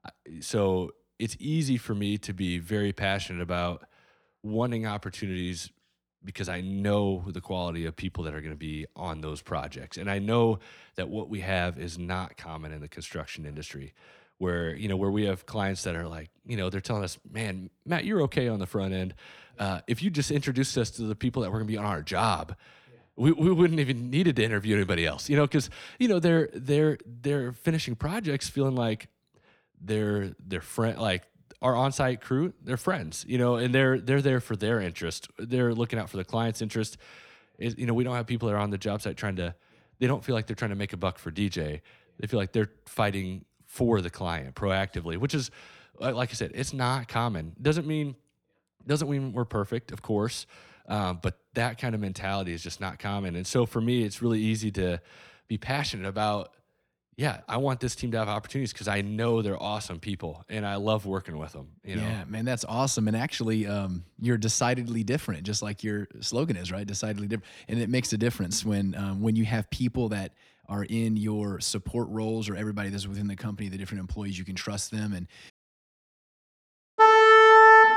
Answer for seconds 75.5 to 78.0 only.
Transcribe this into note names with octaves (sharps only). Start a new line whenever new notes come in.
A4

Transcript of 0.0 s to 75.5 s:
so it's easy for me to be very passionate about wanting opportunities because I know the quality of people that are going to be on those projects. And I know that what we have is not common in the construction industry where you know where we have clients that are like you know they're telling us man matt you're okay on the front end uh, if you just introduced us to the people that were going to be on our job we, we wouldn't even needed to interview anybody else you know because you know they're they're they're finishing projects feeling like they're they're friend like our on-site crew they're friends you know and they're they're there for their interest they're looking out for the client's interest you know we don't have people that are on the job site trying to they don't feel like they're trying to make a buck for dj they feel like they're fighting for the client proactively, which is, like I said, it's not common. Doesn't mean doesn't mean we're perfect, of course, um, but that kind of mentality is just not common. And so for me, it's really easy to be passionate about. Yeah, I want this team to have opportunities because I know they're awesome people and I love working with them. You know? Yeah, man, that's awesome. And actually, um, you're decidedly different, just like your slogan is, right? Decidedly different, and it makes a difference when um, when you have people that are in your support roles or everybody that's within the company, the different employees, you can trust them and